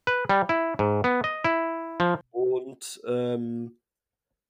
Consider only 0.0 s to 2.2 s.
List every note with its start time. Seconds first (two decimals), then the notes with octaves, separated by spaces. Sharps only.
0.07 B4
0.29 G3
0.49 E4
0.79 G#2
1.04 B3
1.24 D#5
1.44 E4
2.00 F3